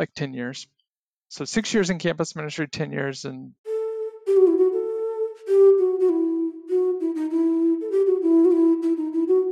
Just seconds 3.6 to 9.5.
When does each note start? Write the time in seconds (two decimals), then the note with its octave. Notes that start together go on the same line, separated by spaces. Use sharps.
3.67 A4
4.27 G4
4.37 F#4
4.47 E4
4.58 F#4
4.73 A4
5.48 G4
5.79 F#4
6.00 F#4
6.09 E4
6.69 F#4
7.00 E4
7.15 D#4
7.31 E4
7.81 A4
7.91 G4
8.07 F#4
8.22 E4
8.45 F#4
8.52 E4
8.82 E4
8.97 D#4
9.13 E4
9.28 F#4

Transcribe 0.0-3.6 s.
like 10 years. So six years in campus ministry, 10 years in